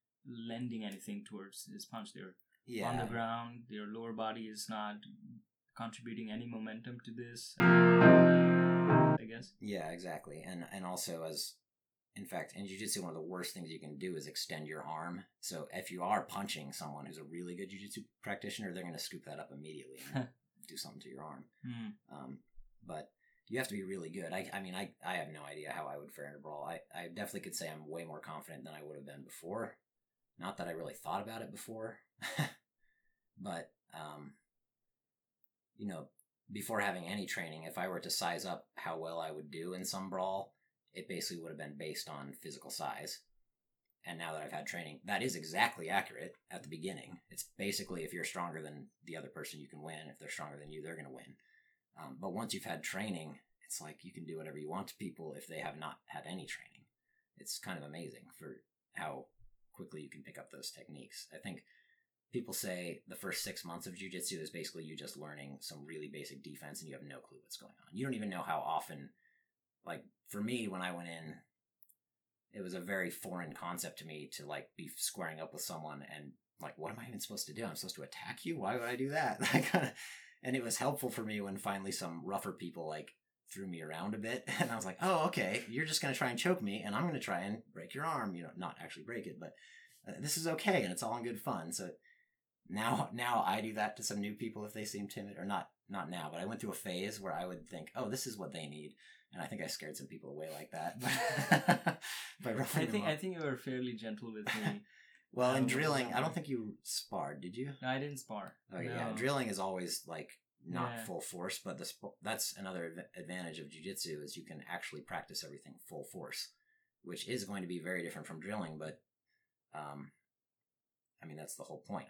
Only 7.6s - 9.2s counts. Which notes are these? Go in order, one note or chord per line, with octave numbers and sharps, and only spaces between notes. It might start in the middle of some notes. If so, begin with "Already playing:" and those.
Already playing: C3 F3 A#3 A#4
C3 F3 C4 D#4
C3 D#3 A#3